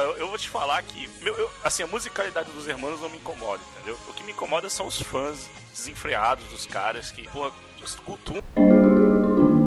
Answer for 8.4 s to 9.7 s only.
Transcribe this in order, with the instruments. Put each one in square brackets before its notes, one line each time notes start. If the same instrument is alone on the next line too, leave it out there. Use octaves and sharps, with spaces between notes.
[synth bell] G3 A#3 D4 C5 D#5
F4 G#4
D#4 G4
F4 G#4
D#4
D#3 A#3 D4 F4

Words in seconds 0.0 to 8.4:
eu, eu vou te falar que, meu, eu- assim, a musicalidade dos Hermanos não me incomoda, entendeu? O que me incomoda são os fãs desenfreados dos caras que, porra, cultuam